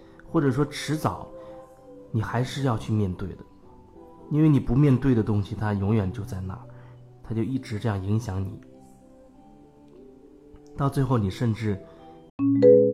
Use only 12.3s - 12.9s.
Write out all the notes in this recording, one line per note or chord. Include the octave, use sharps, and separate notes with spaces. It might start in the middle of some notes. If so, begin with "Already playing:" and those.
A#2 C#4
G#3
G#4 B4
G#3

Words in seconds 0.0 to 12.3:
或者说迟早，你还是要去面对的，因为你不面对的东西，它永远就在那，它就一直这样影响你，到最后你甚至